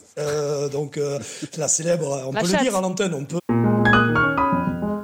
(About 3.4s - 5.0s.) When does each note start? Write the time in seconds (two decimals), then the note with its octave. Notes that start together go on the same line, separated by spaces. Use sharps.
3.49 A#2
3.64 G#3
3.78 A#2
3.85 G#6
3.93 A#3 D#6 F#6
4.08 D#3
4.15 C#6 F6
4.23 C#4
4.38 C#4 B5 D#6
4.52 F2
4.67 F2
4.82 G#3